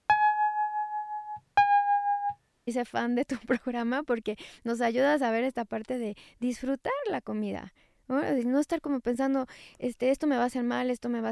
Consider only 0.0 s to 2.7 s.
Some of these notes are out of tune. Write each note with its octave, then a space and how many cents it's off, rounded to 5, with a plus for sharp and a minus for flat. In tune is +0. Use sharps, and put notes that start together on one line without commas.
G#5 +30
G#5 -35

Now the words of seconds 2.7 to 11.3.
hice fan de tu programa porque nos ayuda a saber esta parte de disfrutar la comida. ¿No? estar como pensando, este, esto me va a hacer mal, esto me va a